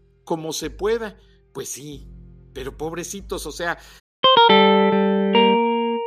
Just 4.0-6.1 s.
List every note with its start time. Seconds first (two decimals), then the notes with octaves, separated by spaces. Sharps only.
4.24 C5
4.37 A#4
4.49 G3 A4
4.92 G3
5.34 A#3 A#4